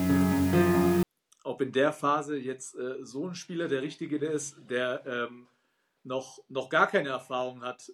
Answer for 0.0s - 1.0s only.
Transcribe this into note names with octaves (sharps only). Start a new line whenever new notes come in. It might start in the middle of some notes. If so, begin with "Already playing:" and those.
Already playing: F#2
C#3
F#2
F3
F#2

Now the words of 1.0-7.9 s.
ob in der Phase jetzt äh, so ein Spieler der Richtige der ist, der ähm, noch, noch gar keine Erfahrung hat.